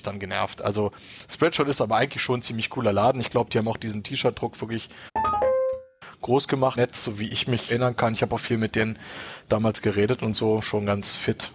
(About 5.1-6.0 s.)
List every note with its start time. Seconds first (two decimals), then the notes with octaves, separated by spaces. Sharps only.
5.16 A5
5.24 D#6
5.33 G#5
5.42 C5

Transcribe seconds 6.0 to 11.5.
groß gemacht. Netz, so wie ich mich erinnern kann. Ich habe auch viel mit denen damals geredet und so, schon ganz fit.